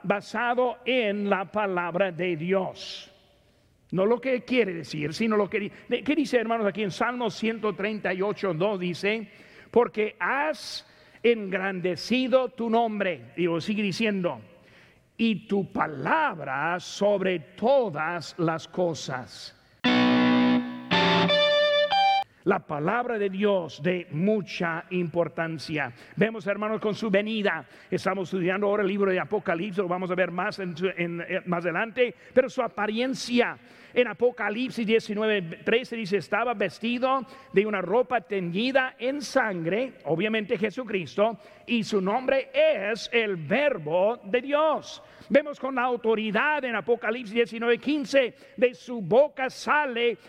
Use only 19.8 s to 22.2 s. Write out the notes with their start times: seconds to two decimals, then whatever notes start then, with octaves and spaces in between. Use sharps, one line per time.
19.85 B3 D#4
20.92 F3 F#3 C#4 G4 D5 A5
21.30 D5
21.92 G5